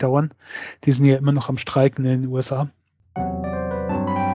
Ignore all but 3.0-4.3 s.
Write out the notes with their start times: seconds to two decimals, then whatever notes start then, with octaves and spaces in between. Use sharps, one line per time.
3.16 E2 C3 F#3 F#5
3.44 D5
3.53 C5
3.71 B4
3.89 G2 F#3 C4 A5
4.07 B5
4.16 G5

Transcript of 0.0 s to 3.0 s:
dauern. Die sind ja immer noch am Streiken in den USA,